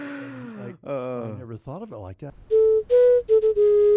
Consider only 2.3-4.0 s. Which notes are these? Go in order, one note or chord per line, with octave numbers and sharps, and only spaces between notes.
A4
B4
A4
A4
G#4